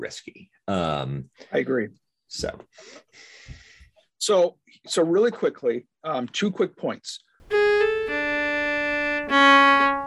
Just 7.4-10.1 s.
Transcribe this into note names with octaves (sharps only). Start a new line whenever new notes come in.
G#4
A4
D4
C#4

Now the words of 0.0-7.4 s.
risky. Um, I agree. so, So, so really quickly, um, two quick points.